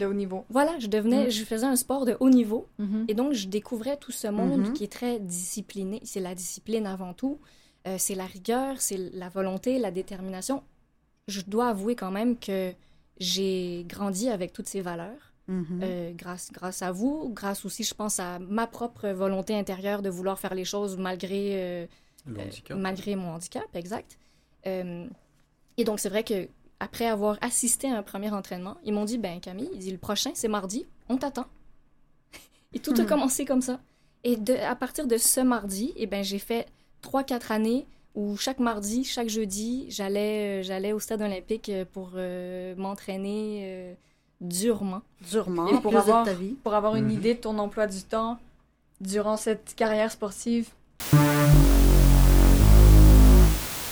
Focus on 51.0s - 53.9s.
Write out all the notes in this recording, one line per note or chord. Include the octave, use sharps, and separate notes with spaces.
D3
F#1
G#1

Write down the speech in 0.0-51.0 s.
de haut niveau. Voilà, je devenais, Mm. je faisais un sport de haut niveau Mhm. et donc je découvrais tout ce monde Mhm. qui est très discipliné. C'est la discipline avant tout, Euh, c'est la rigueur, c'est la volonté, la détermination. Je dois avouer quand même que j'ai grandi avec toutes ces valeurs Mhm. euh, grâce, grâce à vous, grâce aussi, je pense, à ma propre volonté intérieure de vouloir faire les choses malgré euh, euh, malgré mon handicap, exact. Euh, et donc, c'est vrai que après avoir assisté à un premier entraînement, ils m'ont dit, ben Camille, il dit, le prochain, c'est mardi, on t'attend. et tout a Mhm. commencé comme ça. Et de, à partir de ce mardi, eh ben, j'ai fait trois, quatre années où chaque mardi, chaque jeudi, j'allais, euh, j'allais au stade olympique euh, pour euh, m'entraîner euh, durement. Durement, Et pour avoir- de ta vie. Pour avoir une Mhm. idée de ton emploi du temps durant cette carrière sportive,